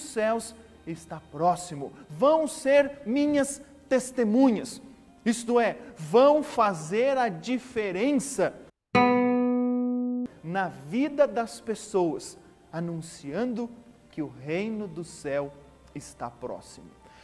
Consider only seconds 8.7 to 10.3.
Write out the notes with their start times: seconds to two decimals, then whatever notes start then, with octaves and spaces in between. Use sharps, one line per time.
8.95 B3